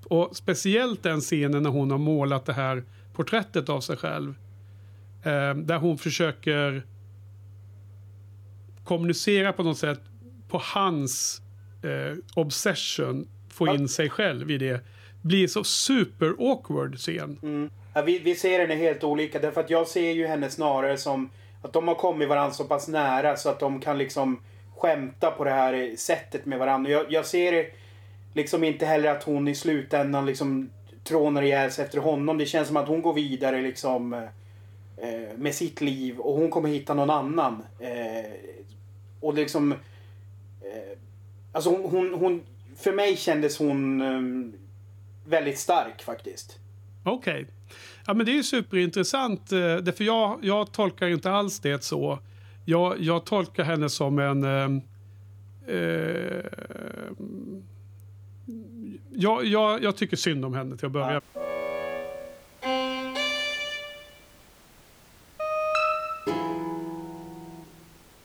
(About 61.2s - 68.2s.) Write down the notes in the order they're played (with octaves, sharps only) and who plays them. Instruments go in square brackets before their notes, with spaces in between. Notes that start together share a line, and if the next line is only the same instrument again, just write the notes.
[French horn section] E2 B3 C#5 D5
[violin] C4
D5
[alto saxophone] D#5
[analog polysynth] E6
[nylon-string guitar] E3 F#3 E4 F4 G#4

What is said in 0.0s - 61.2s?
Och speciellt den scenen när hon har målat det här porträttet av sig själv. Eh, där hon försöker kommunicera på något sätt på hans eh, obsession. Få in sig själv i det. Blir så super awkward scen. Mm. Ja, vi, vi ser henne helt olika därför att jag ser ju henne snarare som att de har kommit varandra så pass nära så att de kan liksom skämta på det här sättet med varandra. Jag, jag ser liksom inte heller att hon i slutändan liksom trånar ihjäl sig efter honom. Det känns som att hon går vidare liksom eh, eh med sitt liv och hon kommer hitta någon annan. Eh, och liksom... Eh, alltså hon, hon, hon... För mig kändes hon eh, väldigt stark faktiskt. Okej. Ja men det är ju superintressant. eh, Därför jag, jag tolkar inte alls det så. Jag, jag tolkar henne som en... ehm, Eh, jag, jag, jag tycker synd om henne till att börja Ja.